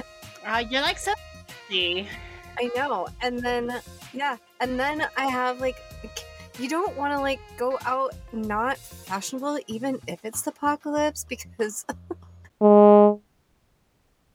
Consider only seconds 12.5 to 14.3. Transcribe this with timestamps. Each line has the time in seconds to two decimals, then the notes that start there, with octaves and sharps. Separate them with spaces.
12.62 G#3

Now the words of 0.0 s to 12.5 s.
Uh, you're like so sexy. I know. And then, yeah. And then I have like, you don't want to like go out not fashionable, even if it's the apocalypse, because